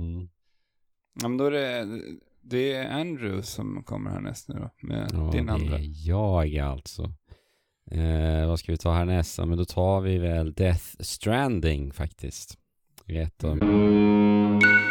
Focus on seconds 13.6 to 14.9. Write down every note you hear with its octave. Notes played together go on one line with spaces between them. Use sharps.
G#2
F#6 C#7